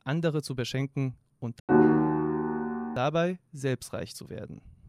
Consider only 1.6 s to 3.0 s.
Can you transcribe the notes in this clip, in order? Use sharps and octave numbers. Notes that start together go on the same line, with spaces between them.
D#2 D#3 F#3 F#4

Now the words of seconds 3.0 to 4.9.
dabei selbstreich zu werden.